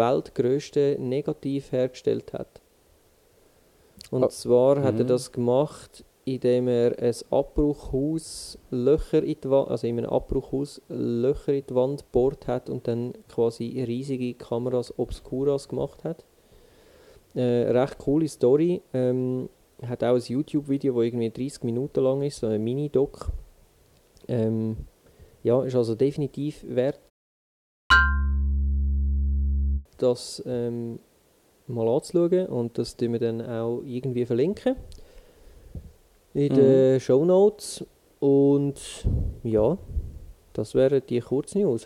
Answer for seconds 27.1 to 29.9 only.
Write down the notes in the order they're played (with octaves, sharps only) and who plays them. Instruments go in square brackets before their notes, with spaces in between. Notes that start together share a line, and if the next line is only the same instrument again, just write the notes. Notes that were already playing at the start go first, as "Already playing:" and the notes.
[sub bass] C#2 [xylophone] C6 F6 G6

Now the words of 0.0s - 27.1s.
weltgrößte Negativ hergestellt hat. Und Ah, zwar hat er mhm. das gemacht, indem er ein Abbruchhaus Löcher in die Wand, also in einem Abbruchhaus Löcher in die Wand bohrt hat und dann quasi riesige Kameras Obscuras gemacht hat. Äh, recht coole Story. Ähm, hat auch ein YouTube-Video, das irgendwie 30 Minuten lang ist, so ein Mini-Doc. Ähm, ja, ist also definitiv wert,